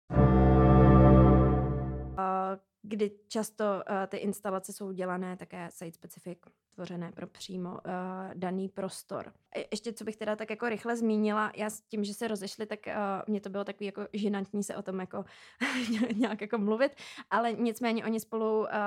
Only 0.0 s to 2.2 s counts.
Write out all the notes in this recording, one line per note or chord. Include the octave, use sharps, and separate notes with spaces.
C2 D3